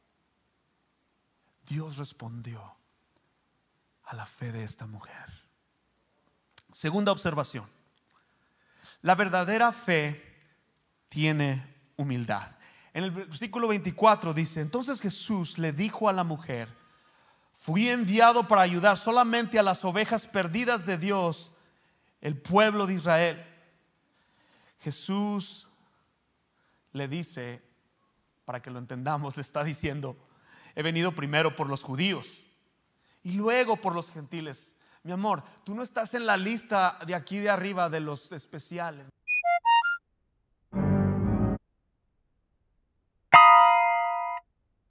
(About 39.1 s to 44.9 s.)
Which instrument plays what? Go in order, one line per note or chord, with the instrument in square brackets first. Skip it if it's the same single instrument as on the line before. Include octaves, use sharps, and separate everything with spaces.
[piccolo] D#7
F5
A#5
F6
[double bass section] G1 F#2 D3 F3 G3 G#3
A1 D#2 G#2 F#3 G#3
[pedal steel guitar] F5 A#5 B5 D#6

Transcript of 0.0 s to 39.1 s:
Dios respondió a la fe de esta mujer. Segunda observación. La verdadera fe tiene humildad. En el versículo 24 dice, entonces Jesús le dijo a la mujer, fui enviado para ayudar solamente a las ovejas perdidas de Dios, el pueblo de Israel. Jesús le dice, para que lo entendamos, le está diciendo, he venido primero por los judíos y luego por los gentiles. Mi amor, tú no estás en la lista de aquí de arriba de los especiales,